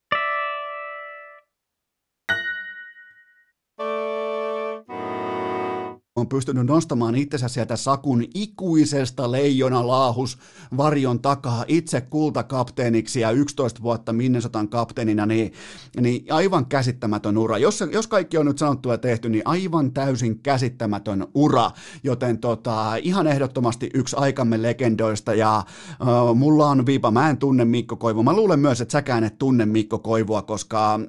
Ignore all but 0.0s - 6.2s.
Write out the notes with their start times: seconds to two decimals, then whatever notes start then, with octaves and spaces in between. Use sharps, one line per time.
0.12 D5 E5
2.29 F#6 A#6
3.80 A3 D5
4.89 F#2 A2 B3 D#4 F#4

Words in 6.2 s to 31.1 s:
on pystynyt nostamaan itsensä sieltä sakun ikuisesta leijona laahus varjon takaa itse kultakapteeniksi ja 11 vuotta Minnesotan kapteenina, niin, niin aivan käsittämätön ura. Jos, jos kaikki on nyt sanottu ja tehty, niin aivan täysin käsittämätön ura, joten tota, ihan ehdottomasti yksi aikamme legendoista. Ja uh, mulla on viipa, mä en tunne Mikko Koivua. Mä luulen myös, että säkään et tunne Mikko Koivua, koska